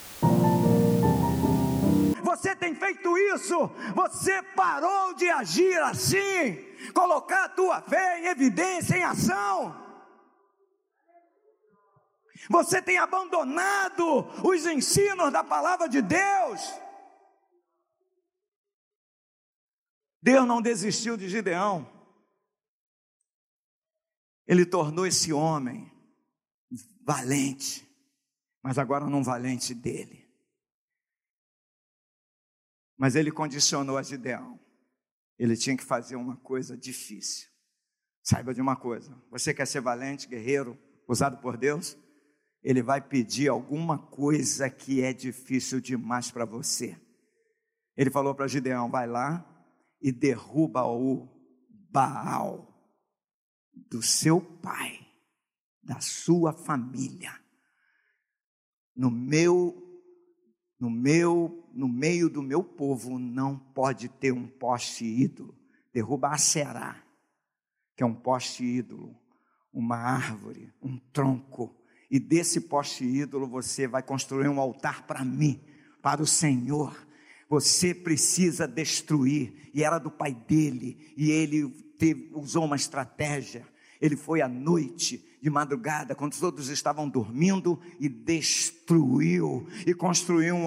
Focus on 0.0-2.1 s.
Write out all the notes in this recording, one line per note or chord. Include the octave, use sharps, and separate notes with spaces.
C2 A#2 F3 A#3 A#5
A5
C2 A#2 F3 A#3
E2 C3 G3 A5
A#5
E2 C3 G3 A5
G2 E3 A#3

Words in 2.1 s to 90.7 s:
Você tem feito isso, você parou de agir assim, colocar a tua fé em evidência, em ação. Você tem abandonado os ensinos da palavra de Deus. Deus não desistiu de Gideão. Ele tornou esse homem valente, mas agora não valente dele. Mas ele condicionou a Gideão. Ele tinha que fazer uma coisa difícil. Saiba de uma coisa: você quer ser valente, guerreiro, usado por Deus? Ele vai pedir alguma coisa que é difícil demais para você. Ele falou para Gideão: vai lá e derruba o Baal do seu pai, da sua família, no meu no meu, no meio do meu povo não pode ter um poste ídolo. Derruba a será, que é um poste ídolo, uma árvore, um tronco. E desse poste ídolo você vai construir um altar para mim, para o Senhor. Você precisa destruir. E era do pai dele, e ele teve, usou uma estratégia. Ele foi à noite, de madrugada, quando todos estavam dormindo, e destruiu e construiu um